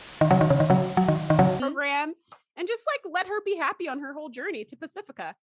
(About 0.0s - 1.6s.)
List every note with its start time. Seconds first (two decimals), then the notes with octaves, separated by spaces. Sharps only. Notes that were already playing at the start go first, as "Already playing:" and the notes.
0.21 D#3
0.31 C#3 F#3
0.41 D#3
0.50 C#3
0.60 D#3
0.70 C#3 F#3
0.97 F#3
1.08 D#3
1.30 D#3
1.39 C#3 F#3